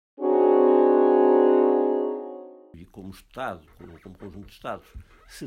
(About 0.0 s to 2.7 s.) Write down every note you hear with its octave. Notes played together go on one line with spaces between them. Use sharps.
C4 D4 D#4 F#4 G#4 C#5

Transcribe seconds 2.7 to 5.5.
e como Estado, como, como conjunto de Estados, se